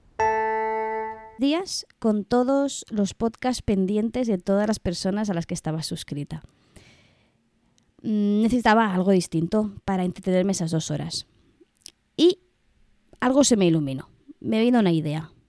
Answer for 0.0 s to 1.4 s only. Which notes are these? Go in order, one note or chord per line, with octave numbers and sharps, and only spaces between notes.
A3 A5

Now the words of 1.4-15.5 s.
días con todos los podcasts pendientes de todas las personas a las que estaba suscrita. Mm, necesitaba algo distinto para entretenerme esas dos horas. Algo se me iluminó. Me vino una idea.